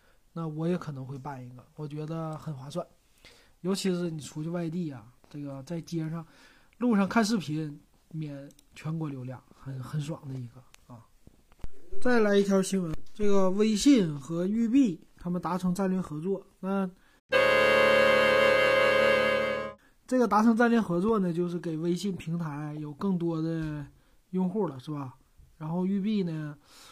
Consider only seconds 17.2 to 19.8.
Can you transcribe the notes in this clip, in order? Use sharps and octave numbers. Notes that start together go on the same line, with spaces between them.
D2 A2 G#3 C5 C#5